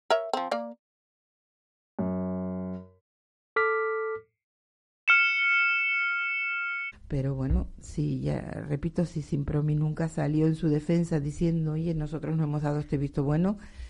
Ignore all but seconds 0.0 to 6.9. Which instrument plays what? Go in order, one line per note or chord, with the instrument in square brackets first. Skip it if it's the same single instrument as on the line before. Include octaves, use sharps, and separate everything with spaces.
[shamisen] A#4 C#5 E5
F3 C4
A#3 D5
[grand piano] F#2
[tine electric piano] A4 D6 F6 B6
[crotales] F6 C#7 E7